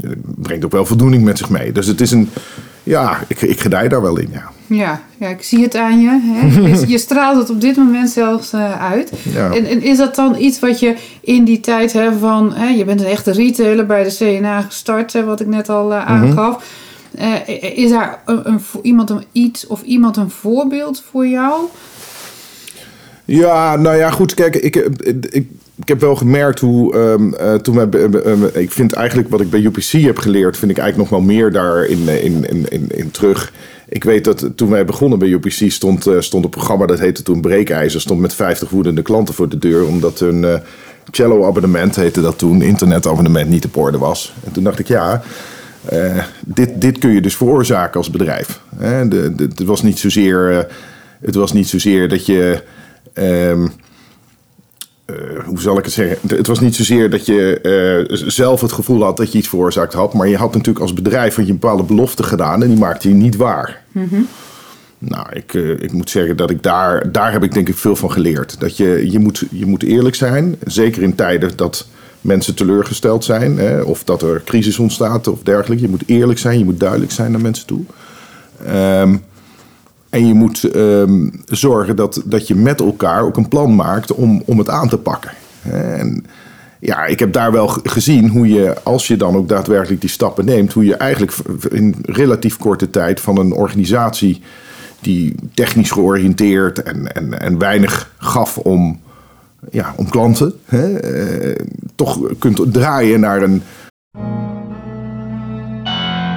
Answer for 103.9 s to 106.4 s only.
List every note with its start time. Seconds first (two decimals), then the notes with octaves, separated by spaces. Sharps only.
104.15 A#1 G#3
104.66 B1 A3
105.86 F2 F#5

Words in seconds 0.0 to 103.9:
brengt ook wel voldoening met zich mee. Dus het is een, ja, ik, ik gedij daar wel in, ja. Ja, ja ik zie het aan je. Hè? Je straalt het op dit moment zelfs uh, uit. Ja. En, en, is dat dan iets wat je in die tijd hè, van... Hè, je bent een echte retailer bij de CNA gestart, hè, wat ik net al uh, aangaf. Uh, is daar een, een, iemand een, iets of iemand een voorbeeld voor jou? Ja, nou ja, goed. Kijk, ik, ik, ik heb wel gemerkt hoe um, uh, toen wij, uh, ik vind eigenlijk wat ik bij UPC heb geleerd, vind ik eigenlijk nog wel meer daarin in, in, in, in terug. Ik weet dat toen wij begonnen bij UPC stond, stond een programma dat heette toen Breekijzer, stond met 50 woedende klanten voor de deur, omdat hun cello abonnement heette dat toen, internetabonnement niet op orde was. En toen dacht ik ja, eh, dit, dit kun je dus veroorzaken als bedrijf. Het, was niet zozeer, eh, het was niet zozeer dat je. ehm, eh, hoe zal ik het zeggen? Het was niet zozeer dat je eh, zelf het gevoel had dat je iets veroorzaakt had. Maar je had natuurlijk als bedrijf had je een bepaalde belofte gedaan en die maakte je niet waar. Nou, ik, eh, ik moet zeggen dat ik daar, daar heb ik denk ik veel van geleerd. Dat je, je, moet, je moet eerlijk zijn. Zeker in tijden dat mensen teleurgesteld zijn. Hè, of dat er crisis ontstaat of dergelijke. Je moet eerlijk zijn, je moet duidelijk zijn naar mensen toe. Ehm, en je moet ehm, zorgen dat, dat je met elkaar ook een plan maakt om, om het aan te pakken. En ja, ik heb daar wel gezien hoe je, als je dan ook daadwerkelijk die stappen neemt, hoe je eigenlijk in relatief korte tijd van een organisatie die technisch georiënteerd en, en, en weinig gaf om, ja, om klanten, hè, eh, toch kunt draaien naar een